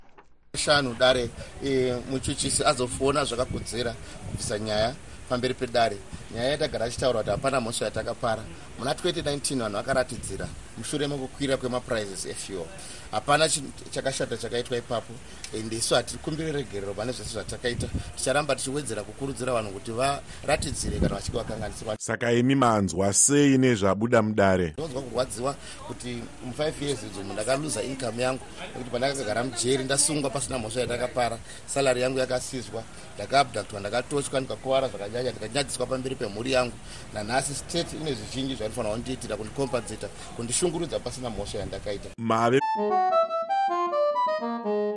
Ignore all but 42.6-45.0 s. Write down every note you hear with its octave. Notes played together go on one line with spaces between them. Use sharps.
A5
G#3
F#4
E5
E5
G5
F4
D5
B5
D#5
A#3
G#3